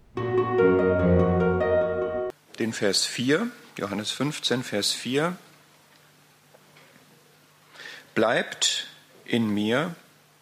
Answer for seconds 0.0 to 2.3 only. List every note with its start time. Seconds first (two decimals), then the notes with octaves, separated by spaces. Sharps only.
0.16 A#2 F#4
0.37 F#4
0.58 F#2 A#4
0.79 D#5
0.98 F2 F#4
1.19 F#4
1.40 A#4
1.60 D#5
1.81 F#4
2.01 F#4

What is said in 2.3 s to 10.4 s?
den Vers 4, Johannes 15, Vers 4. Bleibt in mir